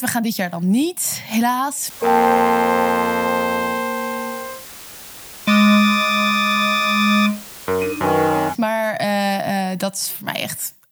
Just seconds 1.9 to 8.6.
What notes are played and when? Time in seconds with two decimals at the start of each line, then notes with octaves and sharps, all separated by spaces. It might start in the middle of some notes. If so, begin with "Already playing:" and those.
2.02 F2 A#3 A#4 C5 G5 A5
5.47 G#3 D6 D#6 A6
7.68 F#2 A#4
7.82 D4 D#4 D#7
8.01 F#2 D#3 A#4 B4 G#5 C#6
8.31 C4 C#5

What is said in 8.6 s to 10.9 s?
Maar dat is voor mij echt